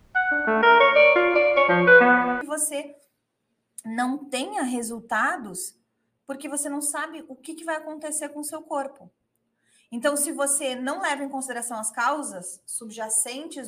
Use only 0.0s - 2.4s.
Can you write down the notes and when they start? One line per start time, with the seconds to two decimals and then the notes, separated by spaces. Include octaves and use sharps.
0.15 F#5
0.31 D4
0.47 A3
0.63 A#4
0.80 C#5
0.96 D5
1.16 F4
1.35 D5
1.57 C#5
1.69 F3
1.87 B4
2.01 B3